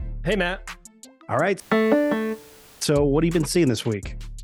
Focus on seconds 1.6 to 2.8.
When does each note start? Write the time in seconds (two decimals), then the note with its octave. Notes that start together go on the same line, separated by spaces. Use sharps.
1.71 A3
1.92 D4
2.11 A3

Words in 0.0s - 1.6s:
Hey, Matt. All right.